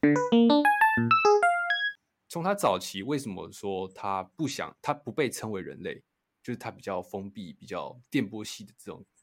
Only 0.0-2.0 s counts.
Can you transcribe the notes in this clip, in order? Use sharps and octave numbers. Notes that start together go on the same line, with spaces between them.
D3
B4
A#3
D4
G#5
A5
A#2
E6
G#4
F5
G#6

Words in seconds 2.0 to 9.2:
从他早期为什么说他不想他不被称为人类，就是他比较封闭、比较电波系的这种